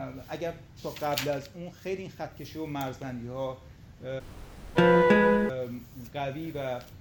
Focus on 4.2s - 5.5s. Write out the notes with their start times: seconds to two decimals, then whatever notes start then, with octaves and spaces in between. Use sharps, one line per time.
4.78 F3 B4
5.10 G#3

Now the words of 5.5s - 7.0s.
قوی و